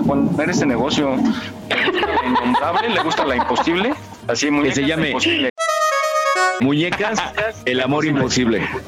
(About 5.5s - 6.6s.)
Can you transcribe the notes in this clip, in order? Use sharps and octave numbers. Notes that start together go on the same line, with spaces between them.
E5
D#5
D#5
C#5
D#5
D#5
C#5
F#4